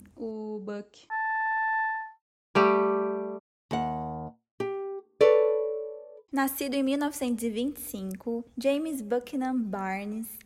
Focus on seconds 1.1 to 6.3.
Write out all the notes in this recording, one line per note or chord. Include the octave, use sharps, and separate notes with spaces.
A5
G3 A3 G4
D#2 F#5
G4
A4 B4 C#5 D5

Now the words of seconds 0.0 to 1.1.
O Buck.